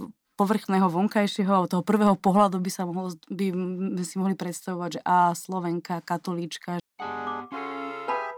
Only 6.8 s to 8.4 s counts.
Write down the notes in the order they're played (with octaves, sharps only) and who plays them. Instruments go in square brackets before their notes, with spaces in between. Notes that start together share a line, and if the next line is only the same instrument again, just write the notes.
[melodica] G#3 D4 G#4 [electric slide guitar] B3 G4 F#5
[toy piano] D6
[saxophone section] C#3 F4 A4 [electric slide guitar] C#4 C#5 [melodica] F#4 C6
[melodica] E6
[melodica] G4 G#4 E5 [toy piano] B4 A5 B5 [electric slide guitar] G#5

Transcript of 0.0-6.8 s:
povrchného vonkajšieho, toho prvého pohľadu by sa mohlo, by si mohli predstavovať, že a Slovenka, katolíčka,